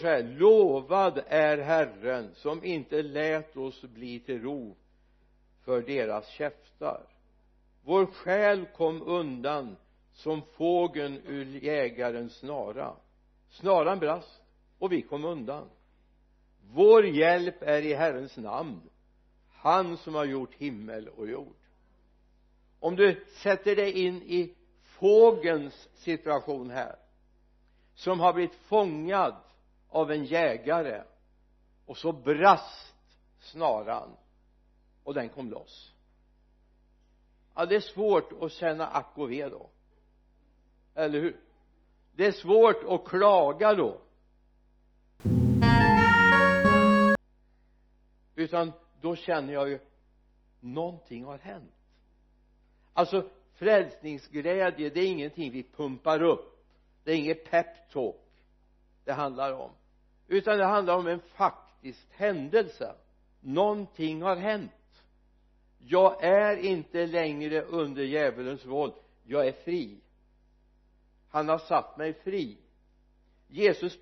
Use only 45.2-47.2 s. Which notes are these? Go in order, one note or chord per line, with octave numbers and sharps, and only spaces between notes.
F2 G#2 B2
F#1 G#2 C3 A#3
G#1 G#3 A5
F#2 A#4
C#5
G#3 C#5